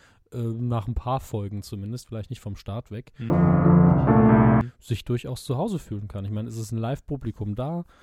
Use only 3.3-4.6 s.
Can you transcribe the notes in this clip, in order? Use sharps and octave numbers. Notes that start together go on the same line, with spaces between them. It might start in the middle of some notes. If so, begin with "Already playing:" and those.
Already playing: G1 F2 D3 F3
G1
F2 D3 F3
C2
A#2 A3 D4 A4
C2